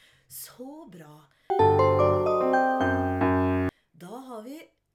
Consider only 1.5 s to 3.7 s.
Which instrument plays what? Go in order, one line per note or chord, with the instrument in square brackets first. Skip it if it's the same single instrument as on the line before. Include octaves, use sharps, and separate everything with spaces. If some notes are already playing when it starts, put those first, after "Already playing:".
Already playing: [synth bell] F#4 G4 F#5 G5
[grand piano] G1 [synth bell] A4 A5
[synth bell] C5 C6
[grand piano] F#3 [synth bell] D5 D6
[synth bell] D#5 D#6
[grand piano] C4
[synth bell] G5 G6
[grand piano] F#2 [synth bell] G5 G6
[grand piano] F#2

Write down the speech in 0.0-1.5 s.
Så bra.